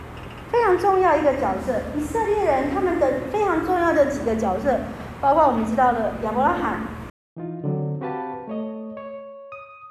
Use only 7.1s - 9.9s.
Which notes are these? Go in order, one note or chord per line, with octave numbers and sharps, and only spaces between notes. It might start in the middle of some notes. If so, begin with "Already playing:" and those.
E3 D#4 F4
D3 F#3 C4
C4 F#4 G4 B4 F5 A5
A3 C#5 D#5
C#5
D#6